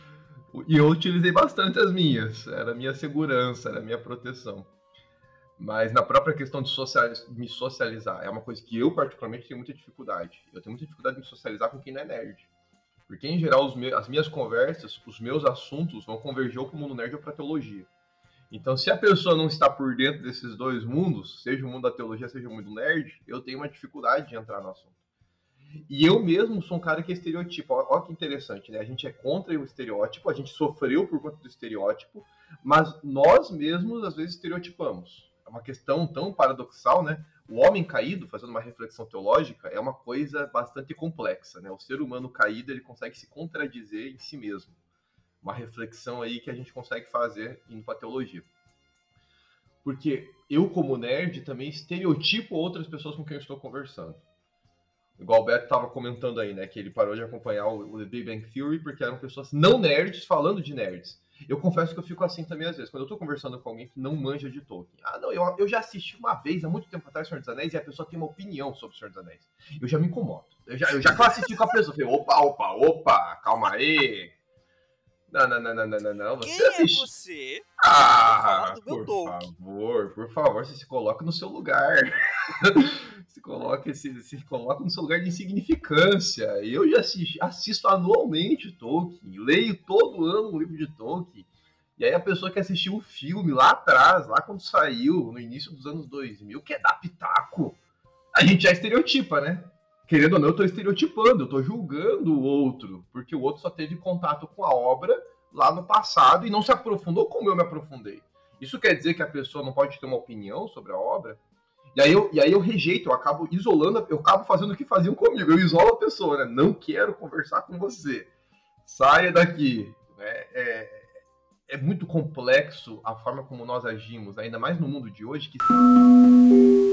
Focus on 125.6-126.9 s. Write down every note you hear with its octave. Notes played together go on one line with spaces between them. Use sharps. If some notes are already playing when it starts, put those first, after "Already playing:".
Already playing: E6
B3
B3
B3
G4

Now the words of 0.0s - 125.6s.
E eu utilizei bastante as minhas. Era a minha segurança, era a minha proteção. Mas na própria questão de socializ- me socializar, é uma coisa que eu, particularmente, tenho muita dificuldade. Eu tenho muita dificuldade de me socializar com quem não é nerd. Porque, em geral, me- as minhas conversas, os meus assuntos vão converger ou para o mundo nerd ou para a teologia. Então, se a pessoa não está por dentro desses dois mundos, seja o mundo da teologia, seja o mundo nerd, eu tenho uma dificuldade de entrar no assunto. E eu mesmo sou um cara que é estereotipo. Ó que interessante, né? A gente é contra o estereótipo, a gente sofreu por conta do estereótipo, mas nós mesmos, às vezes, estereotipamos. É uma questão tão paradoxal, né? O homem caído, fazendo uma reflexão teológica, é uma coisa bastante complexa, né? O ser humano caído, ele consegue se contradizer em si mesmo. Uma reflexão aí que a gente consegue fazer indo para teologia. Porque eu, como nerd, também estereotipo outras pessoas com quem eu estou conversando. Igual o Beto estava comentando aí, né? Que ele parou de acompanhar o, o The Big Bang Theory porque eram pessoas não nerds falando de nerds. Eu confesso que eu fico assim também às vezes. Quando eu tô conversando com alguém que não manja de Tolkien. Ah, não, eu, eu já assisti uma vez, há muito tempo atrás, Senhor dos Anéis, e a pessoa tem uma opinião sobre o Senhor dos Anéis. Eu já me incomodo. Eu já, eu já classifico a pessoa. Falei, opa, opa, opa, calma aí. Não, não, não, não, não, não, não. Você Quem é assiste- você? ah, por favor, por favor, você se coloca no seu lugar. se, coloca, se, se coloca no seu lugar de insignificância. Eu já assisti, assisto anualmente Tolkien, leio todo ano um livro de Tolkien. E aí a pessoa que assistiu o filme lá atrás, lá quando saiu, no início dos anos 2000, quer dar pitaco, a gente já estereotipa, né? Querendo ou não, eu tô estereotipando, eu tô julgando o outro, porque o outro só teve contato com a obra lá no passado e não se aprofundou como eu me aprofundei. Isso quer dizer que a pessoa não pode ter uma opinião sobre a obra? E aí eu, e aí eu rejeito, eu acabo isolando, eu acabo fazendo o que faziam comigo, eu isolo a pessoa, né? Não quero conversar com você. Saia daqui. É, é, é muito complexo a forma como nós agimos, ainda mais no mundo de hoje, que